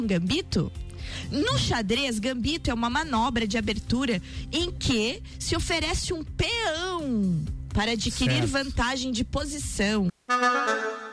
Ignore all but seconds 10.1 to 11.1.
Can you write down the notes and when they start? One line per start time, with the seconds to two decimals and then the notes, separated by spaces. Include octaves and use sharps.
10.29 B3
10.42 B3
10.54 C#4
10.67 A3